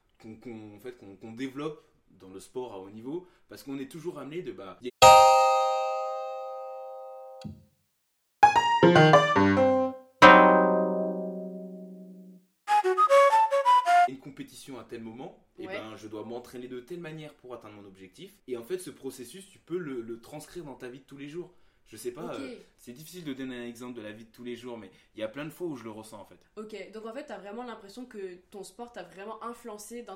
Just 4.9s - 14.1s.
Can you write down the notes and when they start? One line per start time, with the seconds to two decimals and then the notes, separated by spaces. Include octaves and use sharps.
5.02 C5 D#5 G5 A#5
8.43 G#5
8.56 A#5
8.83 F3
8.95 D#3
9.13 D5
9.36 G2
9.57 C4
10.22 F#3 G3 C4 D#4
12.69 G#5
12.84 F#4
12.97 D#6
13.09 C#5
13.31 A5
13.51 C#5
13.65 B5
13.86 F5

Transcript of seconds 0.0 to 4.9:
qu'on fait, qu'on développe dans le sport à haut niveau parce qu'on est toujours amené de bah il y